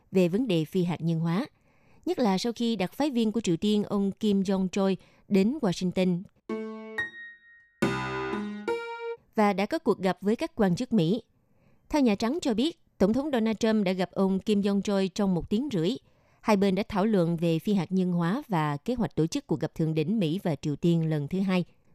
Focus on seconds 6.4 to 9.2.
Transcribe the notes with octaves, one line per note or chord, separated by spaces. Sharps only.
A3
A#6
C2
G#3
A#4